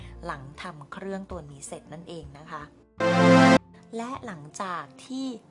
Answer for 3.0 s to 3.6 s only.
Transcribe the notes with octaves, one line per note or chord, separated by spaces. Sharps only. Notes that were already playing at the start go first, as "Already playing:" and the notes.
Already playing: A2 F3 C4 C5
E5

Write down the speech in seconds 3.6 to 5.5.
และหลังจากที่